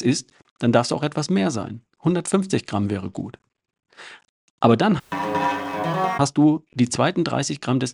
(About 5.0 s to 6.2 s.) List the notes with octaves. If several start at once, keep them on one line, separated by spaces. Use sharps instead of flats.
F#2
G#2
F#2
G#2
E3
F#3
A#3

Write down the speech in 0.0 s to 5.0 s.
ist, dann darf es auch etwas mehr sein. 150 Gramm wäre gut. Aber dann